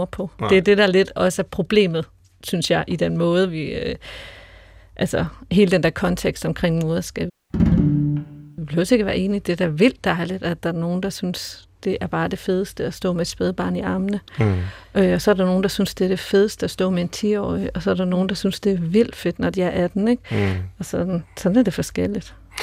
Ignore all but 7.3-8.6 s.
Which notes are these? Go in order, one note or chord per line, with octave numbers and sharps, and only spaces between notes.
F#3
G3
E3
F3
D3